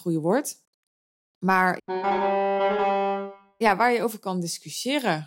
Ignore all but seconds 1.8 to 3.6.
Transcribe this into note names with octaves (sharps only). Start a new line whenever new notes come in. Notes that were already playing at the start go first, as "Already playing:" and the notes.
F#3
G3
F#3
G3
G3
G#3
G3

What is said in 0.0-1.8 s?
goede woord. Maar